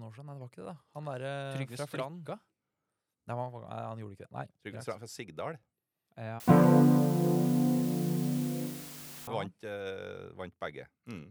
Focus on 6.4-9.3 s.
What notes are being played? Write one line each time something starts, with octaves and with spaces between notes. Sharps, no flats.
D3 F3 B3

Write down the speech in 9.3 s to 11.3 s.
vant, eh, vant begge. Mm.